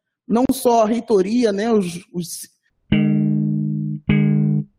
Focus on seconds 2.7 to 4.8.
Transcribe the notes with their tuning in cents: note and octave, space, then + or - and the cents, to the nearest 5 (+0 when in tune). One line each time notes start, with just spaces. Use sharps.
D#3 -45 G#3 +0
D3 +35 G#3 -20